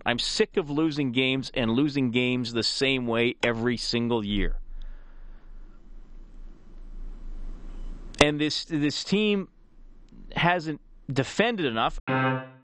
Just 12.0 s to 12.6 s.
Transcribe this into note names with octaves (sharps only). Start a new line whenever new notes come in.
C3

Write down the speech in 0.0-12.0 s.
I'm sick of losing games and losing games the same way every single year. And this this team hasn't defended enough.